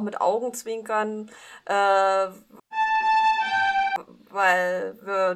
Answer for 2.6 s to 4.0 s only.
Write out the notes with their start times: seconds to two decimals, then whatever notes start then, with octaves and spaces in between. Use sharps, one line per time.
2.73 A5
3.00 A5
3.43 G5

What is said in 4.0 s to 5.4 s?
weil wir